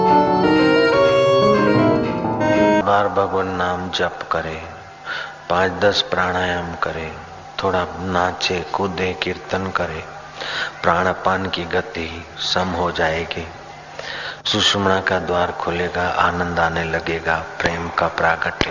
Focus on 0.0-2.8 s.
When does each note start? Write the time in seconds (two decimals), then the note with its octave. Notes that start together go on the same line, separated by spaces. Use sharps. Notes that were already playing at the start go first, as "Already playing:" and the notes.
Already playing: F#3 E4 A4
0.10 D4
0.27 F#3
0.43 D#3 A#4
0.59 C4
0.76 E4
0.92 C3 C#5
1.09 C3
1.26 C3
1.42 G#3 C#5
1.54 D#4 C5
1.67 A#4
1.74 B2 E4
1.91 A#3
2.07 F3
2.24 A2
2.40 C4 D#4
2.57 G#3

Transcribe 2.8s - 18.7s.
बार भगवान नाम जप करे पाँच दस प्राणायाम करे। थोड़ा नाचे, कूदे, कीर्तन करे, प्राणपान की गति सम हो जाएगी। सुषमणा का द्वार खुलेगा, आनंद आने लगेगा, प्रेम का प्रागट्य